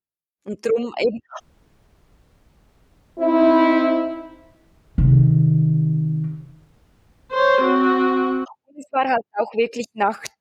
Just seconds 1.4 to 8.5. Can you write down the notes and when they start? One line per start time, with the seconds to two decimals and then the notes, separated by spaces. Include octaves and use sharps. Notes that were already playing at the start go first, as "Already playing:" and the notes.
3.18 C4 D#4 E4
4.98 C3 D#3
7.32 C5 C#5
7.62 C4 F#4